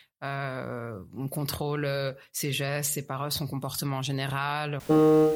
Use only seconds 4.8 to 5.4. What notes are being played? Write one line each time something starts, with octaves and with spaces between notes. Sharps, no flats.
D#3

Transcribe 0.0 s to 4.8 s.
Euh, on contrôle euh, ses gestes, ses paroles, son comportement en général.